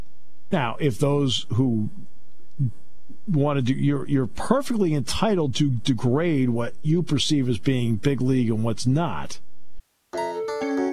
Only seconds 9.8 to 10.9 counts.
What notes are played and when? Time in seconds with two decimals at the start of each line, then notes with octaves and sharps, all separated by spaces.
10.13 F2 E5 A#5
10.34 A4
10.48 D4
10.61 C#4 G5
10.77 F#2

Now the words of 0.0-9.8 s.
Now, if those who want to do, you're you're perfectly entitled to degrade what you perceive as being big league and what's not.